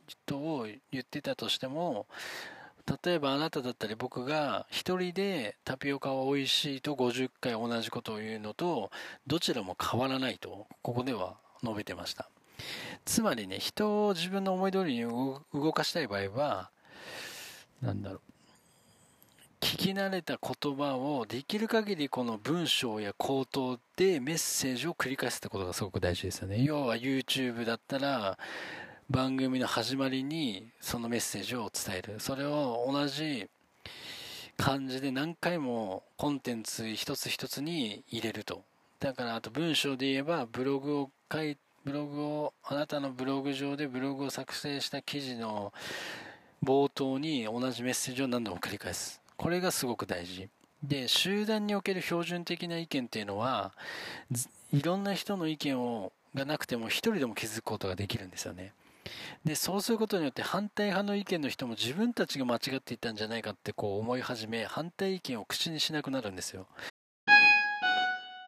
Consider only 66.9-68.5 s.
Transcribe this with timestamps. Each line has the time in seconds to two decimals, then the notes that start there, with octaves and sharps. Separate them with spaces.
67.29 G#5
67.83 F#5